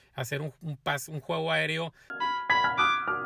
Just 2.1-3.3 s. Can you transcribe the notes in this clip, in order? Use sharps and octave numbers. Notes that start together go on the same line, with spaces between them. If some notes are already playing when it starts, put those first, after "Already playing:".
Already playing: F6 G#6
B5
B5 G#6 B6
F6 G#6
D6 D#6 F#6
D6 F6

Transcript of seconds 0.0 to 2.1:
hacer un, un, un juego aéreo